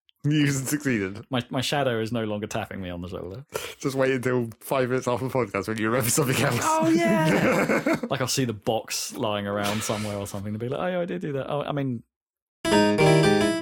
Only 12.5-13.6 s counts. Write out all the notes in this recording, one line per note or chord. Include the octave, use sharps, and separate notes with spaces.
E4
G#2 D#4
D#3 G3
E4
G#2 G4
E4